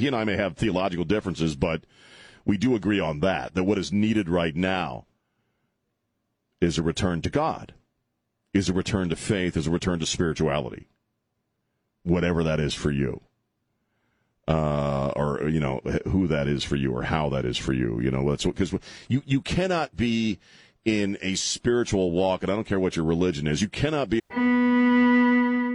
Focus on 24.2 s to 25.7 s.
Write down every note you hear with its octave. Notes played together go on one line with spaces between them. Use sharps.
B3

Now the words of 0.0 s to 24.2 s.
he and I may have theological differences, but we do agree on that, that what is needed right now is a return to God, is a return to faith, is a return to spirituality, whatever that is for you uh, or you know who that is for you or how that is for you. You know, that's because you you cannot be in a spiritual walk, and I don't care what your religion is, you cannot be